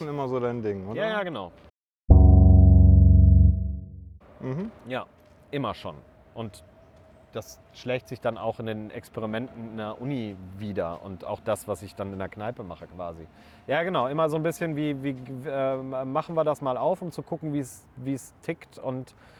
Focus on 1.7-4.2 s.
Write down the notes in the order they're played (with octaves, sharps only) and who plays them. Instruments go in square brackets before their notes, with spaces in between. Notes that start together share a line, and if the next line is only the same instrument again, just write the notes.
[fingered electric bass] C#2 F#2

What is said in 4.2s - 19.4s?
Mhm. Ja, immer schon. Und das schlägt sich dann auch in den Experimenten in der Uni wieder und auch das, was ich dann in der Kneipe mache quasi. Ja, genau, immer so ein bisschen wie, wie äh, machen wir das mal auf, um zu gucken, wie es tickt und